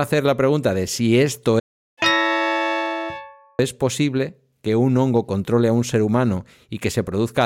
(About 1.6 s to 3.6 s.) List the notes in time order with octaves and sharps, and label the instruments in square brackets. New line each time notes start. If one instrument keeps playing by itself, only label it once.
[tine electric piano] E4 E5 A#6 [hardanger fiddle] C#5 A5